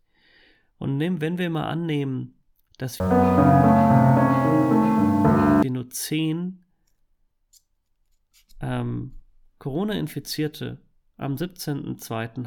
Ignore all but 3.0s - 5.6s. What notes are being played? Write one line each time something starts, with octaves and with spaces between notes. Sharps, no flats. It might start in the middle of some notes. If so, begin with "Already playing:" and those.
Already playing: F#2
B3
C#3
A3
C3
C#4
D#3
A3
G2
D2